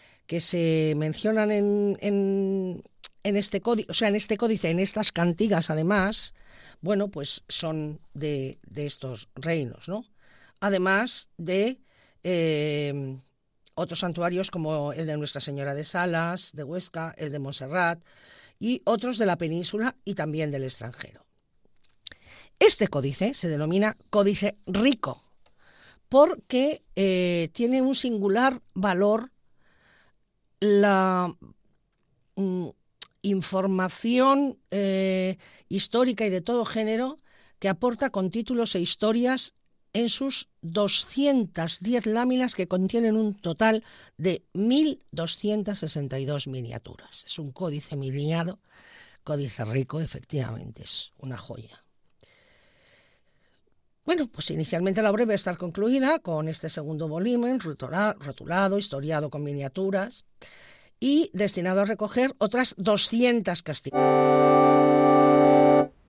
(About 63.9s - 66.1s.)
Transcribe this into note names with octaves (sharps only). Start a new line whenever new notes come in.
D3 C4 D4 G4 D5 F#5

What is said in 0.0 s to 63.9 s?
que se mencionan en, en este códice, o sea, en este códice, en estas cantigas, además, bueno, pues son de, estos reinos, ¿no? Además de eh, otros santuarios como el de Nuestra Señora de Salas, de Huesca, el de Montserrat y otros de la península y también del extranjero. Este códice se denomina códice rico porque eh, tiene un singular valor la mm, información eh, histórica y de todo género que aporta con títulos e historias en sus 210 láminas que contienen un total de 1.262 miniaturas. Es un códice miniado, códice rico, efectivamente, es una joya. Bueno, pues inicialmente la obra va a estar concluida con este segundo volumen, rotulado, historiado con miniaturas, y destinado a recoger otras 200